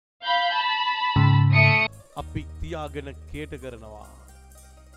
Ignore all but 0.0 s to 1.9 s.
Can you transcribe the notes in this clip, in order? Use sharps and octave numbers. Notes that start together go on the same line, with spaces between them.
F5 B5 G6
A5 B5
G#2 C#3
A3 D#6 C#7